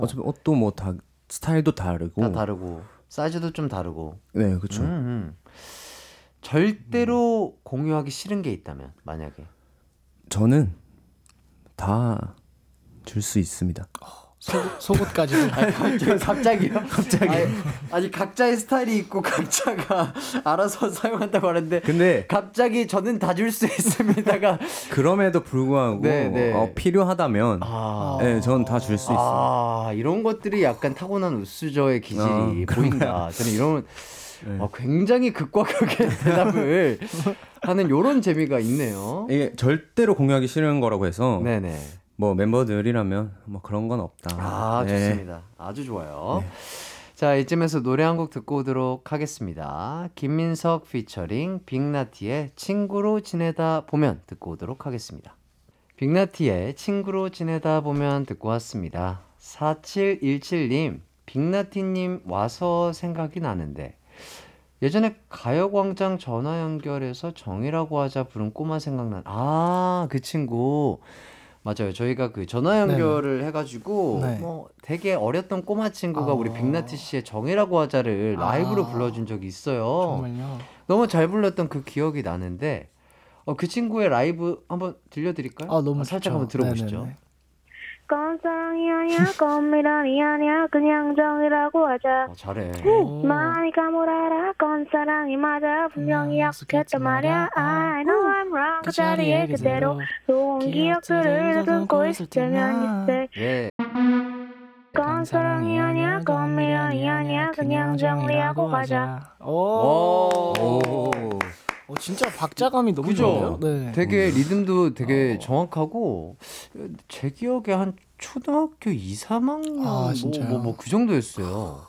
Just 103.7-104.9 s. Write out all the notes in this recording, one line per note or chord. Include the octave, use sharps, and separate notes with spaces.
A#3
B3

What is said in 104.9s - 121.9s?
건 사랑이 아니야 건 미련이 아니야. 그냥 정리하고 가자. 오. 오. 어, 진짜 박자감이 너무 그죠? 좋아요. 네. 되게 리듬도 되게 정확하고 제 기억에 한 초등학교 2, 3학년 아, 진짜요? 뭐뭐그 정도였어요.